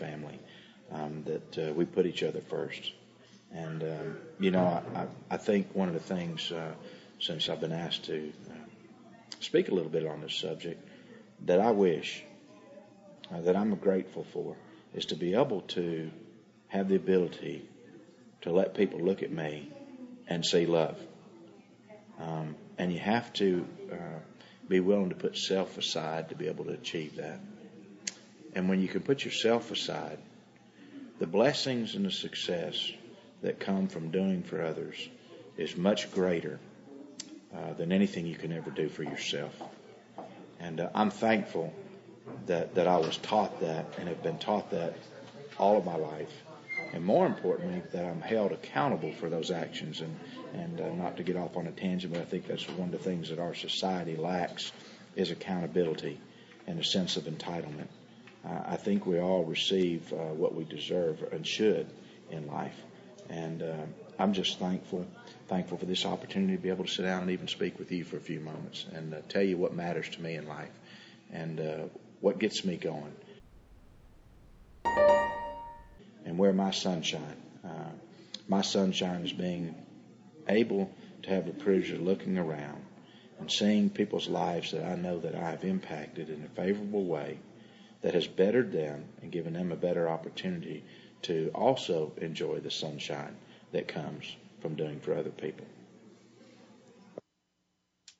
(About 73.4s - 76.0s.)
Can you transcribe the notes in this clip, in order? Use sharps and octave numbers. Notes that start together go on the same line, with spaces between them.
A#5
D5
A#5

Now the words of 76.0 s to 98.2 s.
and where my sunshine uh, my sunshine is being able to have a privilege of looking around and seeing people's lives that I know that I have impacted in a favorable way that has bettered them and given them a better opportunity to also enjoy the sunshine that comes from doing for other people.